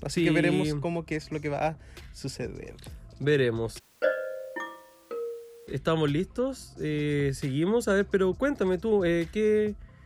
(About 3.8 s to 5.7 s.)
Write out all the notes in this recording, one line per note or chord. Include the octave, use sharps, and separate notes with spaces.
B4 C5 D5 D#5
E4 D6
A#4